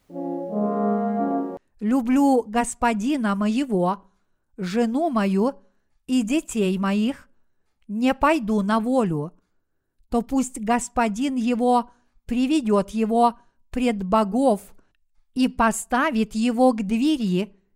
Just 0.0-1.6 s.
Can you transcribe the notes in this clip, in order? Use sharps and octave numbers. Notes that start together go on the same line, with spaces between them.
F3 C#4
G#3 A#3
F3 F#3 C#4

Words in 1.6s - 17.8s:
люблю господина моего, жену мою и детей моих, не пойду на волю, то пусть господин его приведет его пред богов и поставит его к двери